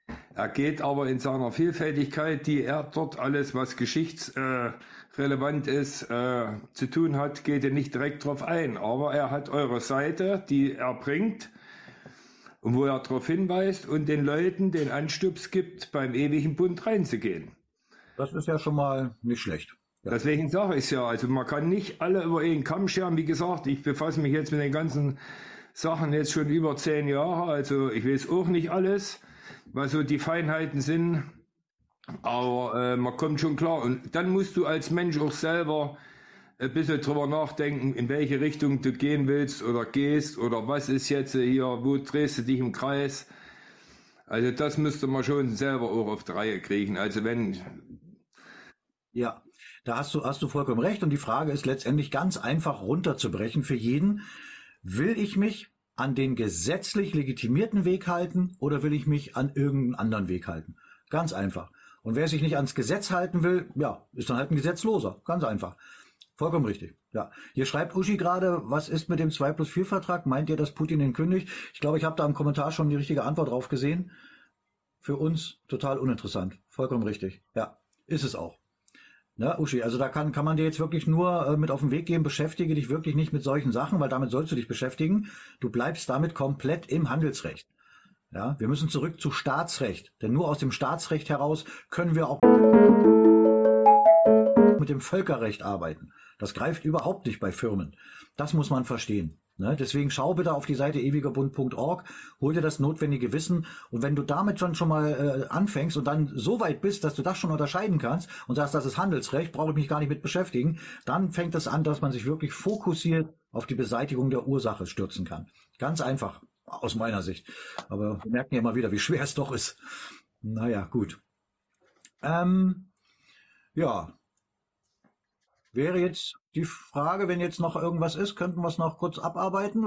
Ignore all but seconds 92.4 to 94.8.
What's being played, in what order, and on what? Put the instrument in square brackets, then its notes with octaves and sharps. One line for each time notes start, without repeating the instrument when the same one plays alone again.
[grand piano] A3 B3 [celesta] E4
[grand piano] A3
[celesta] C#5
[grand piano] G#3 A#3
[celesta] G#4
[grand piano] G#3 A#3
[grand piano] A3 [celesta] E4
[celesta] E4
C#5
C#5
G#5
E5
[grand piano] A3 [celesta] C#5
[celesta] C#5
[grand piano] G#3 A#3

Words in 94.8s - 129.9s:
mit dem Völkerrecht arbeiten. Das greift überhaupt nicht bei Firmen. Das muss man verstehen. Ne? Deswegen schau bitte auf die Seite ewigerbund.org, hol dir das notwendige Wissen und wenn du damit schon schon mal äh, anfängst und dann so weit bist, dass du das schon unterscheiden kannst und sagst, das ist Handelsrecht, brauche ich mich gar nicht mit beschäftigen, dann fängt es an, dass man sich wirklich fokussiert auf die Beseitigung der Ursache stürzen kann. Ganz einfach, aus meiner Sicht. Aber wir merken ja immer wieder, wie schwer es doch ist. Naja, gut. Ähm, ja, Wäre jetzt die Frage, wenn jetzt noch irgendwas ist, könnten wir es noch kurz abarbeiten,